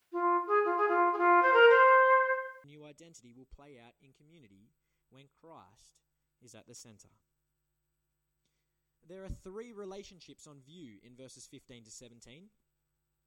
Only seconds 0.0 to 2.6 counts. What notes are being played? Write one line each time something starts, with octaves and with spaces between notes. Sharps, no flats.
F4
G#4
F4
G#4
F4
G#4
F4
C5
A#4
C5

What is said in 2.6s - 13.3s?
new identity will play out in community when Christ is at the centre. There are three relationships on view in verses 15 to 17.